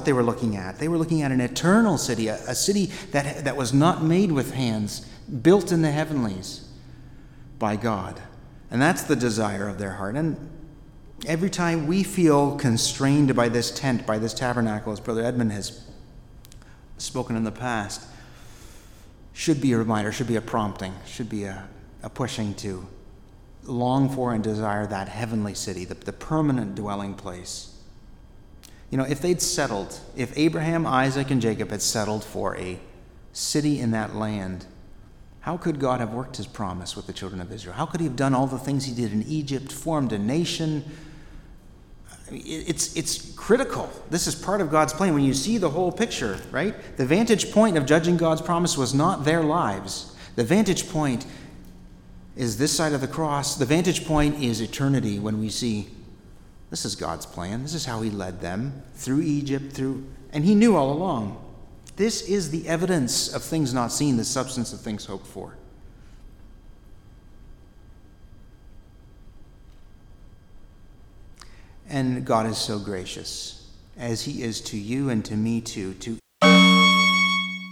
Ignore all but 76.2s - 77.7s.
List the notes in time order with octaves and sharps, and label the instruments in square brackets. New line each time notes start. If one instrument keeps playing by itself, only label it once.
[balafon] F#3 C#4 A#4 [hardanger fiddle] C#6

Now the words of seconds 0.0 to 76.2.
they were looking at. They were looking at an eternal city, a, a city that, that was not made with hands, built in the heavenlies by God. And that's the desire of their heart. And every time we feel constrained by this tent, by this tabernacle, as Brother Edmund has spoken in the past, should be a reminder, should be a prompting, should be a, a pushing to long for and desire that heavenly city, the, the permanent dwelling place. You know, if they'd settled, if Abraham, Isaac, and Jacob had settled for a city in that land, how could God have worked his promise with the children of Israel? How could he have done all the things he did in Egypt, formed a nation? It's, it's critical. This is part of God's plan. When you see the whole picture, right? The vantage point of judging God's promise was not their lives. The vantage point is this side of the cross. The vantage point is eternity when we see this is God's plan. This is how He led them through Egypt, through, and He knew all along. This is the evidence of things not seen, the substance of things hoped for. And God is so gracious, as He is to you and to me too, to